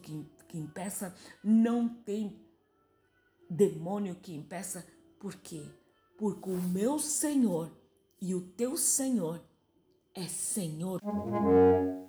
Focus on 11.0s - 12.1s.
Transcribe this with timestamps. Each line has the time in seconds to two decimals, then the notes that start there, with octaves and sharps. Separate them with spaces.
11.04 G#3
11.13 F#2
11.21 A#2
11.29 G#3
11.38 F#2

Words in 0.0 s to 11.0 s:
que, que impeça, não tem demônio que impeça. Por quê? Porque o meu Senhor e o teu Senhor é Senhor